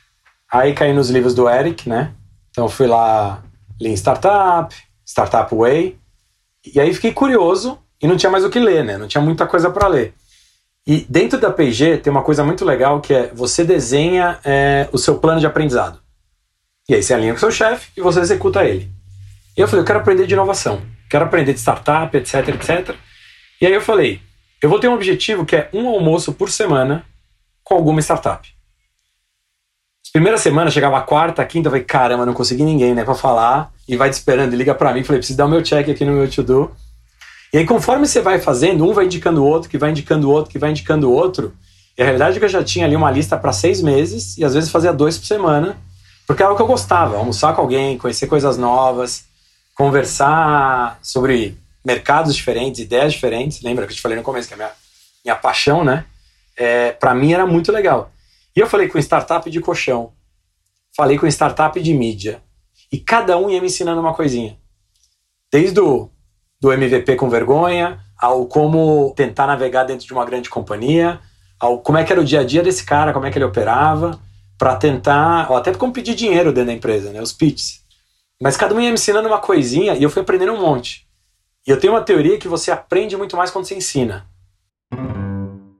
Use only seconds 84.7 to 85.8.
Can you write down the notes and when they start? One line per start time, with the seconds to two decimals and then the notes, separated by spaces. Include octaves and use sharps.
84.92 B2
84.98 C3
85.03 E2
85.09 G#2
85.15 G2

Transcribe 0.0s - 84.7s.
Aí caí nos livros do Eric, né? Então fui lá, em Startup, Startup Way. E aí fiquei curioso e não tinha mais o que ler, né? Não tinha muita coisa para ler. E dentro da PG tem uma coisa muito legal que é você desenha é, o seu plano de aprendizado. E aí você alinha com o seu chefe e você executa ele. E eu falei, eu quero aprender de inovação, quero aprender de startup, etc, etc. E aí eu falei, eu vou ter um objetivo que é um almoço por semana com alguma startup. Primeira semana, chegava a quarta, a quinta, eu falei, caramba, não consegui ninguém, né, pra falar. E vai te esperando, liga para mim, falei, preciso dar o meu check aqui no meu to-do. E aí, conforme você vai fazendo, um vai indicando o outro, que vai indicando o outro, que vai indicando o outro. E a realidade é que eu já tinha ali uma lista para seis meses, e às vezes fazia dois por semana, porque era o que eu gostava, almoçar com alguém, conhecer coisas novas, conversar sobre mercados diferentes, ideias diferentes. Lembra que eu te falei no começo, que é a minha, minha paixão, né? É, para mim era muito legal. E eu falei com startup de colchão, falei com startup de mídia. E cada um ia me ensinando uma coisinha. Desde o do MVP com vergonha, ao como tentar navegar dentro de uma grande companhia, ao como é que era o dia a dia desse cara, como é que ele operava, para tentar, ou até como pedir dinheiro dentro da empresa, né, os pitches. Mas cada um ia me ensinando uma coisinha e eu fui aprendendo um monte. E eu tenho uma teoria que você aprende muito mais quando você ensina.